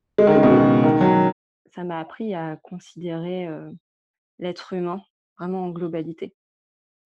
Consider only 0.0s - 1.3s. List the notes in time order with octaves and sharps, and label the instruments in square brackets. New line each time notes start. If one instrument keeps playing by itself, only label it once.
[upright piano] G#3
D#3
C#3
B2
C#3
D#3
F#3